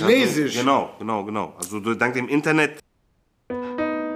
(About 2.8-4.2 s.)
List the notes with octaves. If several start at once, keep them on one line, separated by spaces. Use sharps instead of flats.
B3
D#4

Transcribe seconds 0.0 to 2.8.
Mäßig. Genau, genau, genau. Also dank dem Internet,